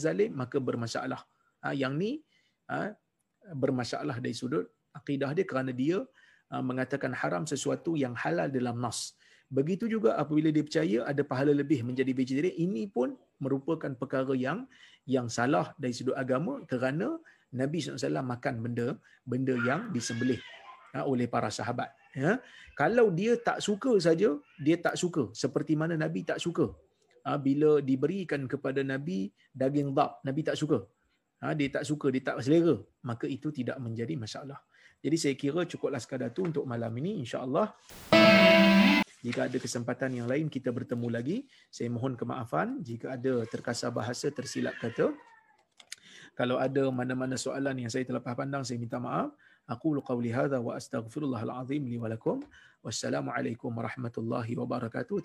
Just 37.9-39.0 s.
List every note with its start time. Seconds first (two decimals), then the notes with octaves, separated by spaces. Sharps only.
38.13 A3 E4
38.25 G3
38.37 F#3
38.51 G3
38.87 D4